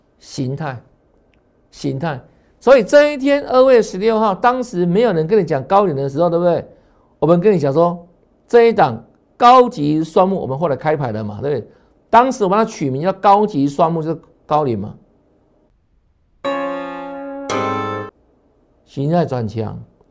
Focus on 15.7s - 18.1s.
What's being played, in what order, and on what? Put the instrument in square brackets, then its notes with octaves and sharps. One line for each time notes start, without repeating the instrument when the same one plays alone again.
[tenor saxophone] F3 [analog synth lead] C#4 [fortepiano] C#5
[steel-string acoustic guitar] G#2 [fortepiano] G3 C4 D#6 [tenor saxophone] A4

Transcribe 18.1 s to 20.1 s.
形态转强，